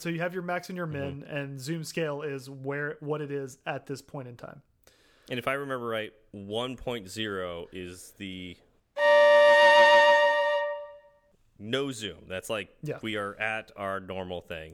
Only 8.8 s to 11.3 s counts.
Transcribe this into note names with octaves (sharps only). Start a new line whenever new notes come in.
D5 A#5